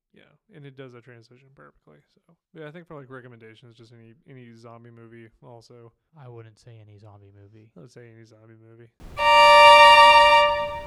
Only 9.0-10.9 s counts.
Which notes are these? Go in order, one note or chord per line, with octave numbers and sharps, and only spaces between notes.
D5 A#5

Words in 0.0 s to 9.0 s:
Yeah, and it does that transition perfectly. So yeah, I think for like recommendations, just any any zombie movie. Also, I wouldn't say any zombie movie. I would say any zombie movie.